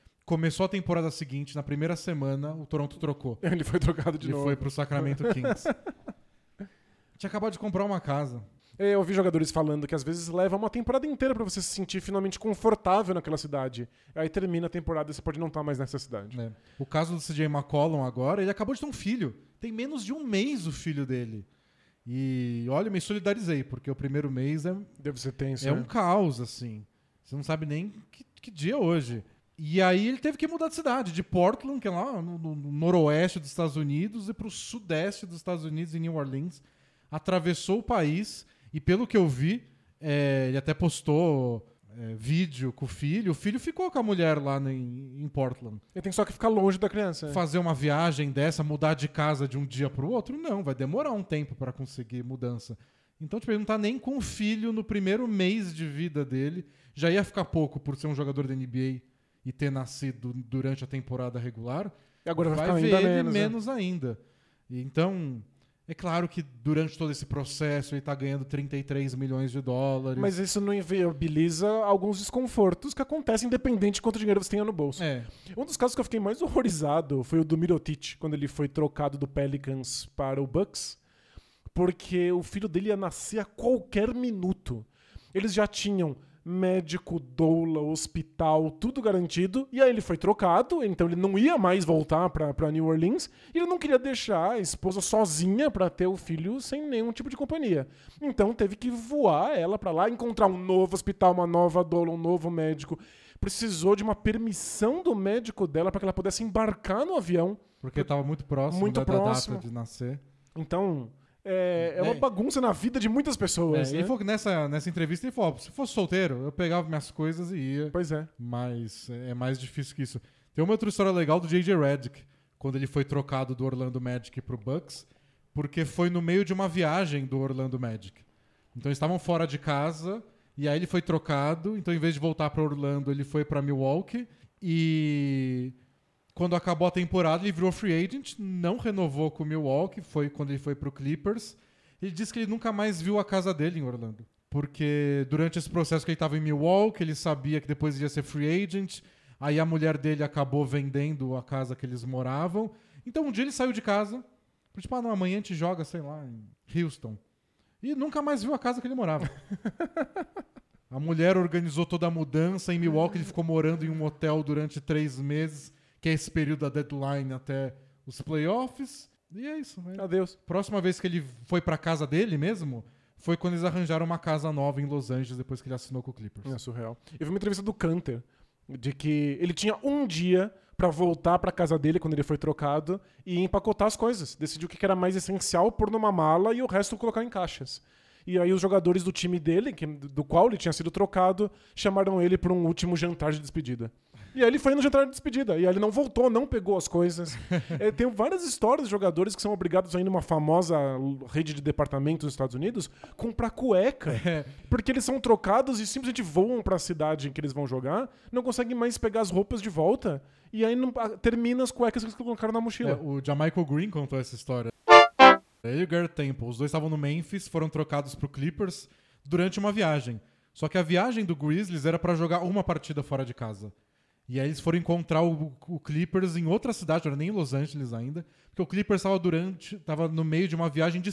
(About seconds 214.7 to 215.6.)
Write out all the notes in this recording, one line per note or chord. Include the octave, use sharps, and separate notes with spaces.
F4 A4 D5 F5
G3 C4 E4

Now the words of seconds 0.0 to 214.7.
Começou a temporada seguinte, na primeira semana, o Toronto trocou. Ele foi trocado de Ele novo. foi pro Sacramento Kings. Tinha acabado de comprar uma casa. É, Eu ouvi jogadores falando que às vezes leva uma temporada inteira pra você se sentir finalmente confortável naquela cidade. Aí termina a temporada e você pode não estar mais nessa cidade. né? O caso do CJ McCollum agora, ele acabou de ter um filho. Tem menos de um mês o filho dele. E olha, me solidarizei, porque o primeiro mês é, Deve ser tenso. é né? um caos, assim. Você não sabe nem que, que dia é hoje. E aí ele teve que mudar de cidade, de Portland, que é lá no, no- no noroeste dos Estados Unidos, e pro sudeste dos Estados Unidos, em New Orleans. Atravessou o país, e pelo que eu vi, é, ele até postou é, vídeo com o filho. O filho ficou com a mulher lá em, em Portland. Ele tem só que ficar longe da criança. Fazer uma viagem dessa, mudar de casa de um dia pro outro, não, vai demorar um tempo para conseguir mudança. Então, tipo, ele não tá nem com o filho no primeiro mês de vida dele. Já ia ficar pouco por ser um jogador da NBA e ter nascido durante a temporada regular. E agora vai, vai ficar ver ainda ele menos. né? menos ainda. Então, é claro que durante todo esse processo ele tá ganhando 33 milhões de dólares. Mas isso não inviabiliza alguns desconfortos que acontecem independente de quanto dinheiro você tenha no bolso. É, Um dos casos que eu fiquei mais horrorizado foi o do Mirotic, quando ele foi trocado do Pelicans para o Bucks, porque o filho dele ia nascer a qualquer minuto. Eles já tinham médico, doula, hospital, tudo garantido, e aí ele foi trocado, então ele não ia mais voltar pra pra New Orleans, e ele não queria deixar a esposa sozinha pra ter o filho sem nenhum tipo de companhia. Então teve que voar ela pra lá, encontrar um novo hospital, uma nova doula, um novo médico. Precisou de uma permissão do médico dela pra que ela pudesse embarcar no avião. porque tava muito próximo, Muito da, próximo. da data de nascer. Então, é, é uma É. bagunça na vida de muitas pessoas. É, né? ele falou que nessa, nessa entrevista ele falou: "Ó, se fosse solteiro, eu pegava minhas coisas e ia. Pois é. Mas é mais difícil que isso. Tem uma outra história legal do J.J. Redick, quando ele foi trocado do Orlando Magic pro Bucks, porque foi no meio de uma viagem do Orlando Magic. Então eles estavam fora de casa e aí ele foi trocado. Então em vez de voltar para Orlando, ele foi para Milwaukee e quando acabou a temporada, ele virou free agent, não renovou com o Milwaukee, foi quando ele foi pro Clippers. Ele disse que ele nunca mais viu a casa dele em Orlando. Porque durante esse processo que ele estava em Milwaukee, ele sabia que depois ia ser free agent. Aí a mulher dele acabou vendendo a casa que eles moravam. Então um dia ele saiu de casa. Tipo, ah, não, amanhã a gente joga, sei lá, em Houston. E nunca mais viu a casa que ele morava. a mulher organizou toda a mudança. Em Milwaukee ele ficou morando em um hotel durante três meses, que é esse período da deadline até os playoffs. E é isso, né? Adeus. Próxima vez que ele foi pra casa dele mesmo, foi quando eles arranjaram uma casa nova em Los Angeles depois que ele assinou com o Clippers. É surreal. Eu vi uma entrevista do Canter de que ele tinha um dia pra voltar pra casa dele quando ele foi trocado e empacotar as coisas. Decidiu o que que era mais essencial pôr numa mala e o resto colocar em caixas. E aí os jogadores do time dele, que- do qual ele tinha sido trocado, chamaram ele para um último jantar de despedida. E aí ele foi no jantar de despedida. E aí ele não voltou, não pegou as coisas. É, tem várias histórias de jogadores que são obrigados a ir numa famosa rede de departamentos dos Estados Unidos comprar cueca. Porque eles são trocados e simplesmente voam para a cidade em que eles vão jogar, não conseguem mais pegar as roupas de volta. E aí não, a- termina as cuecas que eles colocaram na mochila. É, o Jamichael Green contou essa história.